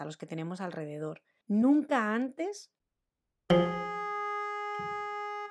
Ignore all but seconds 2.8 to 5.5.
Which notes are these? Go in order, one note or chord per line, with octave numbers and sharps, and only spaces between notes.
F3 G#4